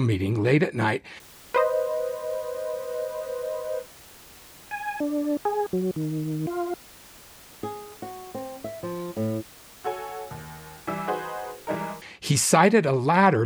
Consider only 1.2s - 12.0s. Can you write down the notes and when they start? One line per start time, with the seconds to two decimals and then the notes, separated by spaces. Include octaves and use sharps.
1.54 B4 C5 D#5
4.71 G#5
5.00 D4
5.45 G#4
5.73 F#3
5.96 D#3
6.47 F4
7.63 G#4
8.02 F#4
8.34 C4
8.64 E5
8.83 F3
9.16 A2
9.84 F#4 A4 C#5 G#5
10.31 D#2
10.87 E3 G3 E6
11.07 D#4 F#4 G#4 B4 C5
11.67 E3 G3 G#3 D#4 A#4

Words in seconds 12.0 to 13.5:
he sighted a ladder